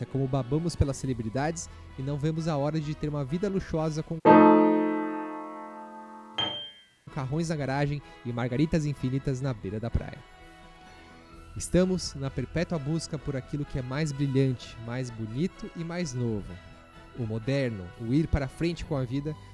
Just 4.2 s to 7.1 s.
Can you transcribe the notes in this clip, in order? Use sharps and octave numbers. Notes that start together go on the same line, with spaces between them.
F3 A3 D#4
G7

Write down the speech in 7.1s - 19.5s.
carrões na garagem e margaritas infinitas na beira da praia. Estamos na perpétua busca por aquilo que é mais brilhante, mais bonito e mais novo, o moderno, o ir para frente com a vida,